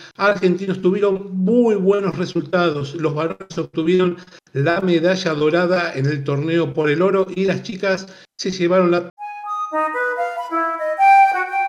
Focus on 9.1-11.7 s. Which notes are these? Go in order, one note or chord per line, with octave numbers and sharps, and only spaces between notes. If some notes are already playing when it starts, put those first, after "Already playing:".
G#5
D#6
D#4
B4
F5
B5
E4
D#5
G5
F#4
G5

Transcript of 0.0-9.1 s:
argentinos tuvieron muy buenos resultados. Los varones obtuvieron la medalla dorada en el torneo por el oro y las chicas se llevaron la